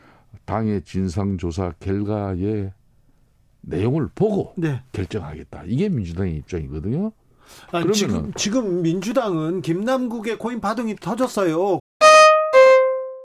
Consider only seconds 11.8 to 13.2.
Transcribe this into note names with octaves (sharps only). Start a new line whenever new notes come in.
D#5
C5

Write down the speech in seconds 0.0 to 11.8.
당의 진상조사 결과의 내용을 보고 네. 결정하겠다. 이게 민주당의 입장이거든요. 아, 지금 지금 민주당은 김남국의 코인 파동이 터졌어요.